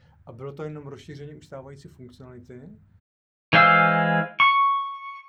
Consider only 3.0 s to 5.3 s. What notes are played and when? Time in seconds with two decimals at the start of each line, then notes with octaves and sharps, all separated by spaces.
3.53 E3 G#3 C5 F5 E6
4.40 C#6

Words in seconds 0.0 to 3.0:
a bylo to jenom rozšíření ustávající funkcionality,